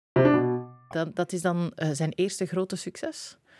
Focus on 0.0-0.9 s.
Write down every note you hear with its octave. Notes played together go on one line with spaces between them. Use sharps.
C3
D4
B2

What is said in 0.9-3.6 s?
Dat, dat is dan uh, zijn eerste grote succes.